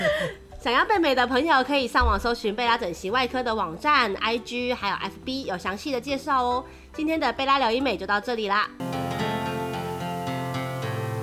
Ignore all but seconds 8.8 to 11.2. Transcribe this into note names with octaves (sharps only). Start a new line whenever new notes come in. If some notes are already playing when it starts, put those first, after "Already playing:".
Already playing: C3 F3 G#3
F2
G#3
F3 A3
F3
F2
F3
C3
C3
A2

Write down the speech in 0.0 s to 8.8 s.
想要变美的朋友，可以上网搜寻贝拉整形外科的网站、IG 还有 FB，有详细的介绍哦。今天的贝拉聊医美就到这里啦。